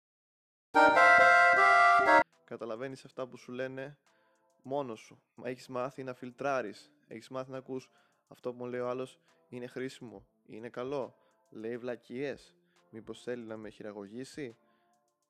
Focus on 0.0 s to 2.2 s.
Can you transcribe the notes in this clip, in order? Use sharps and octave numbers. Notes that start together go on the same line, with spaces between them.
D4 D#4 A#4 G5
C5 E5 F5
C5 E5 F5
G4 E5 F5
D#4 C#5 E5 F5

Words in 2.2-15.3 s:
καταλαβαίνεις αυτά που σου λένε μόνος σου. Έχεις μάθει να φιλτράρεις, έχεις μάθει να ακούς αυτό που μου λέει ο άλλος είναι χρήσιμο, είναι καλό, λέει βλακίες, μήπως θέλει να με χειραγωγήσει;